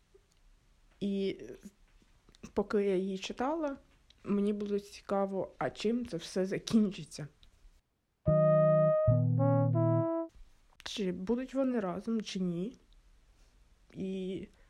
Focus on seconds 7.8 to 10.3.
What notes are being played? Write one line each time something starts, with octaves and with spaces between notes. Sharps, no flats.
D#3 F#3 D#5
A#2 D#3 B3
C#4
E4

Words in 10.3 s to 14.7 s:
Чи будуть вони разом, чи ні. І